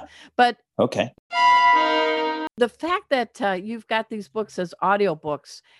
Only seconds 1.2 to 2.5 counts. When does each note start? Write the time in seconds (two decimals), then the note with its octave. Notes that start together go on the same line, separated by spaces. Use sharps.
1.32 F5 B5
1.73 D#4 A#4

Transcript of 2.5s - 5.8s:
the fact that uh, you've got these books as audiobooks